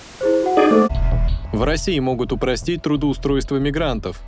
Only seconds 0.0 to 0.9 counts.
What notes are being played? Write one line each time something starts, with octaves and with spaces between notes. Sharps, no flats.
E4 G#4 C5
F#4 F#5
D#4 G#4 D5
A3 C5 D6